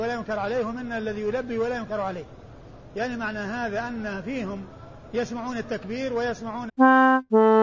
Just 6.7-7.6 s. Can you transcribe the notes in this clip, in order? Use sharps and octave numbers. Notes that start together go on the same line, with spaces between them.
C4
A3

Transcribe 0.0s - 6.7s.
ولا ينكر عليه ومنا الذي يلبي ولا ينكر عليه. يعني معنى هذا أن فيهم يسمعون التكبير ويسمعون